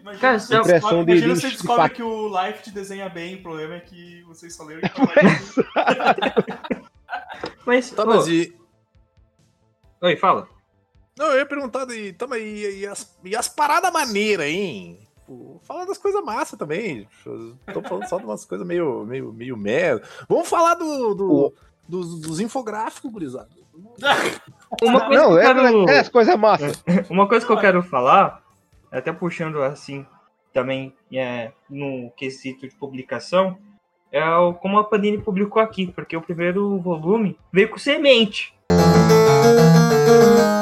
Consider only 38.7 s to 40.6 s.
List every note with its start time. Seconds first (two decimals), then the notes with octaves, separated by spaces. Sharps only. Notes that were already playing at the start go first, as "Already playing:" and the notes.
Already playing: F2
38.78 E3
38.94 A2
39.09 A3
39.26 C#3
39.42 A#3
39.57 E3
39.74 A#3
39.90 D3
40.06 A#3
40.21 G#3
40.37 D#4